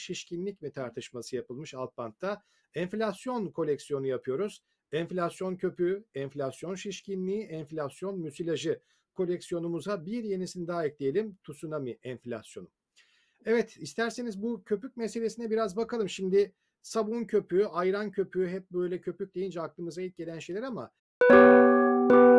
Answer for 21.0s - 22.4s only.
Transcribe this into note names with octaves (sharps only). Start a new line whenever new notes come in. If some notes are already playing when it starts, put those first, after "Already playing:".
B4
B3 G4 C#5
B3 G4 B4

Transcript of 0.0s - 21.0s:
şişkinlik mi tartışması yapılmış alt bantta. Enflasyon koleksiyonu yapıyoruz. Enflasyon köpüğü, enflasyon şişkinliği, enflasyon müsilajı koleksiyonumuza bir yenisini daha ekleyelim. Tsunami enflasyonu. Evet isterseniz bu köpük meselesine biraz bakalım. Şimdi sabun köpüğü, ayran köpüğü hep böyle köpük deyince aklımıza ilk gelen şeyler ama